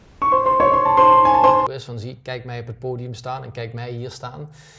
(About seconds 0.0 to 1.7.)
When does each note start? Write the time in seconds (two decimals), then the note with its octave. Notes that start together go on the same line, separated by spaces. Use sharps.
0.22 C#6
0.32 C5 C6
0.46 C5 C6
0.60 C#5 C#6
0.74 C6
0.85 A5
0.97 C5 C6
1.25 G#5
1.34 A5
1.44 C5 C6